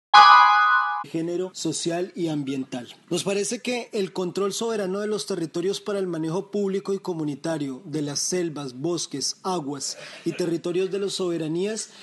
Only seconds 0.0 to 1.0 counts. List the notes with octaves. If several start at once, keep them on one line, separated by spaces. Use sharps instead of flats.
G#5 B5 C6 D6 D#6 F#6